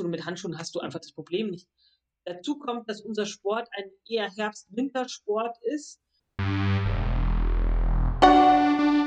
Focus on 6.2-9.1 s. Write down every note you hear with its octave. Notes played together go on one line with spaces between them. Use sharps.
G2
E1
D4 F#4 D5 F#5
D4